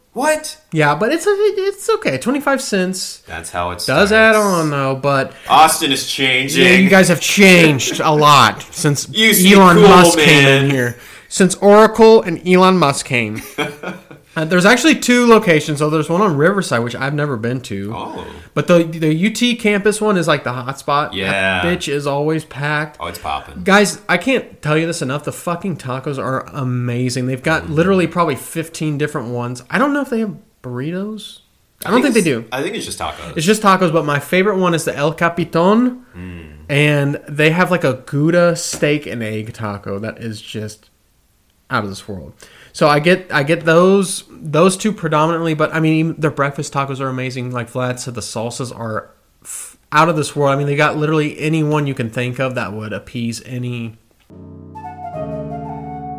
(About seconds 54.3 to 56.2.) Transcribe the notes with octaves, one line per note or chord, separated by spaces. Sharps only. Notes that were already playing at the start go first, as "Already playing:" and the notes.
Already playing: F#2 D#3 A3 D#4
A5
F#5
F5
D#2 C#3 A3 D#5
D#5
F5
A5
F#5